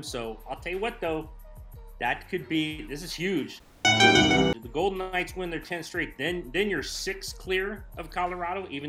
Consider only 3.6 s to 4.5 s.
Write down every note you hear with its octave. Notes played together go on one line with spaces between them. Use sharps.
A2 F#5
F#3 A#3 D#4 G4 G5
C2 F#5
C3 E3 F#5